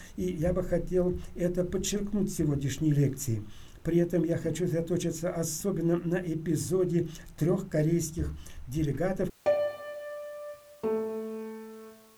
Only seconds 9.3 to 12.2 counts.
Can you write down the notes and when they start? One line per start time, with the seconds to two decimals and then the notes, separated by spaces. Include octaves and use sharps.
9.46 D5
10.83 A3